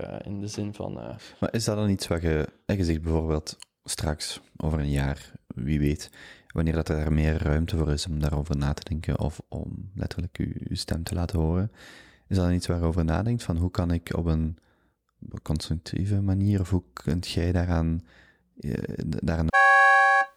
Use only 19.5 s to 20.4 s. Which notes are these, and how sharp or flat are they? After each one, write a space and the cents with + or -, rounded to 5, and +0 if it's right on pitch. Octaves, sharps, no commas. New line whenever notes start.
C#5 +0 G5 +0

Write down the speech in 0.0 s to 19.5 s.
in de zin van, Maar is dat dan iets wat je, je zegt bijvoorbeeld straks, over een jaar, wie weet, wanneer dat er meer ruimte voor is om daarover na te denken of om letterlijk uw, uw stem te laten horen, is dat dan iets waarover nadenkt van hoe kan ik op een constructieve manier, of hoe kunt jij daaraan, eh, daar een